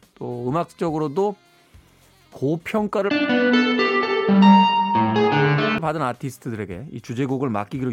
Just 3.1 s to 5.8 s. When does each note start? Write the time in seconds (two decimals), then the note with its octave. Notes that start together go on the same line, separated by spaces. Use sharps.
3.11 D4
3.29 B3
3.53 A4
3.79 G4
4.03 A4
4.29 G3
4.42 A#5
4.95 A2
5.16 G#4
5.32 D3
5.58 A3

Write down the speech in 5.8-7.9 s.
받은 아티스트들에게 이 주제곡을 맡기기로